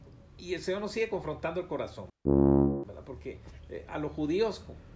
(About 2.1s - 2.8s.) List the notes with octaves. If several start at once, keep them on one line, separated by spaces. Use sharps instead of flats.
C#2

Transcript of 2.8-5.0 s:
¿verdad? Porque eh, a los judíos,